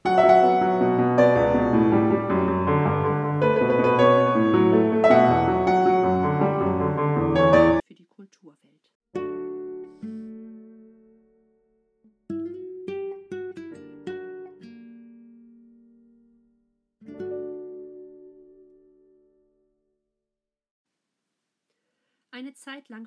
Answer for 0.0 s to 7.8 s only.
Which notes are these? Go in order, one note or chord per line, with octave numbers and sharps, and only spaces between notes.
F#3 F#5
E5
F#3
F#5
B3
F#3
B2
B2
B3 D5
C#2
B2
A2
G3
G3
F#2
F#2
D3
G2
D3
D3
A3 B4
B4
B2
B4
B2
B4
B3 C#5
B3
A2
F#3
A3
A3
E5
B2 F#5
E2
F#3
F#3 F#5
F#3
F#2
D3
G3
F#2
D3
D3
E2
E3 C#5
E2 D5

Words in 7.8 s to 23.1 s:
für die Kulturwelt. Eine Zeit lang